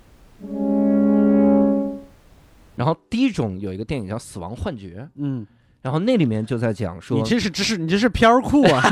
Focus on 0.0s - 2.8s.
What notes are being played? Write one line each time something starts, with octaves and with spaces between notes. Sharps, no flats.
G3 G#3 C#4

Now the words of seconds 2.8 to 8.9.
然后第一种有一个电影叫《死亡幻觉》，嗯，然后那里面就在讲说你，这是知识，你这是片儿库啊。